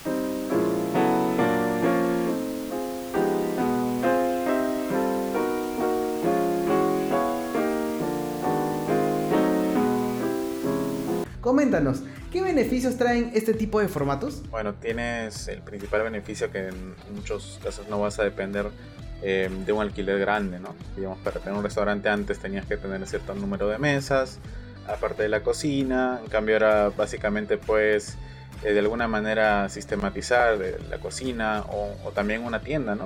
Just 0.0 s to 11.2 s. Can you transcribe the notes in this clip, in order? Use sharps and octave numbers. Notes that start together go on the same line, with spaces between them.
G3 C4 D#4
A#2 F3 G#3 C#4 E4
C#3 F#3 B3 E4 A4
A#2 F#3 A#3 D4
F3 A#3 C#4 F4
A3 C4 D#4
C4 F4 G#4
F3 G#3 B3 D#4 G4
B2 G#3 B3
C4 F4 G#4 C5
C4 D#4 G4 C5 E5
G3 C4 F4 A4
B3 D#4 F#4 A#4
A#3 D#4 F#4 A#4
F3 G#3 C#4 F4
E3 G#3 C#4 F#4
B3 E4 G#4 C#5 F5
A#3 D#4 G4
D3 F3 A#3 D4 F4
D#3 G#3 B3 D4 F#4
D#3 G#3 C4 F4
F#3 A3 C4 D#4
B2 G#3 B3
C4 E4 G4
C3 E3 G#3 C#4 E4
F3 G#3 B3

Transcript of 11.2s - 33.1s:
Coméntanos, ¿qué beneficios traen este tipo de formatos? Bueno, tienes el principal beneficio que en muchos casos no vas a depender Em, de un alquiler grande, ¿no? Digamos, para tener un restaurante antes tenías que tener cierto número de mesas, aparte de la cocina, en cambio ahora básicamente puedes eh, de alguna manera sistematizar eh, la cocina o, también una tienda, ¿no?